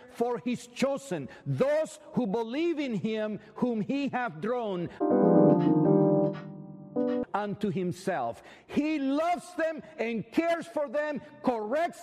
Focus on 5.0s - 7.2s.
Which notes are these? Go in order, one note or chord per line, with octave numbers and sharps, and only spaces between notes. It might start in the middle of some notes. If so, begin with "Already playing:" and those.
Already playing: D4 D#4 F4 G4
G3 B3
F3 G#3
D#3 G3
D3 F3
D#3
D#3 G3
B3 D4